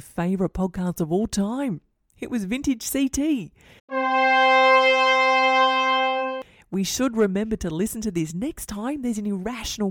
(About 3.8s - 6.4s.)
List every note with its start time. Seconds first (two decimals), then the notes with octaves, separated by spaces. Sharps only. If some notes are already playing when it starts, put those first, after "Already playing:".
3.91 C4 C5